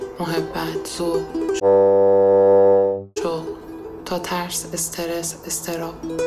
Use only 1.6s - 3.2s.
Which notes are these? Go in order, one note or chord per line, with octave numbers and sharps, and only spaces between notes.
G2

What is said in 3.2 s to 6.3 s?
شوق تا ترس، استرس، استراب.